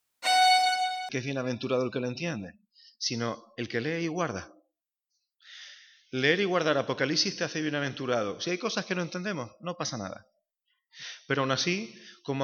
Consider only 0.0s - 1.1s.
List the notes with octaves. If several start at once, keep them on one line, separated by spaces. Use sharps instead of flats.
F#5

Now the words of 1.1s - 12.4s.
que es bienaventurado el que lo entiende, sino el que lee y guarda. Leer y guardar Apocalipsis te hace bienaventurado. Si hay cosas que no entendemos, no pasa nada. Pero aún así, como